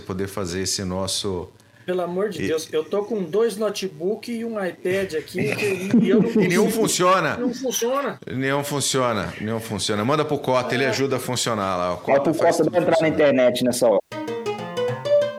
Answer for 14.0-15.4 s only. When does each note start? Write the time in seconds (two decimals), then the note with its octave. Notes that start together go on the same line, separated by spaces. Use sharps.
14.12 D#4
14.28 A#3
14.46 G#4
14.58 F3
14.77 B4
14.88 C3
15.05 D5
15.21 C5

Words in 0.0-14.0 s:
poder fazer esse nosso. Pelo amor de E- Deus, eu tô com dois notebooks e um iPad aqui que- e eu não E nenhum consigo- funciona. Não funciona. Nenhum funciona. Nenhum funciona. Manda pro Cota, ele ajuda a funcionar lá. O Bota o tudo vai entrar na internet nessa hora.